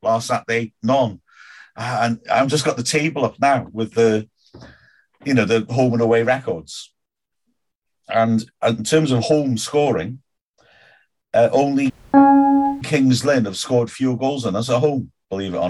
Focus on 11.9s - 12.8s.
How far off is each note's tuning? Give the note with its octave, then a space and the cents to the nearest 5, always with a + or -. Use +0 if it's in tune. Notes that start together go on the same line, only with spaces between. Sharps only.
C#4 +5 G#5 +0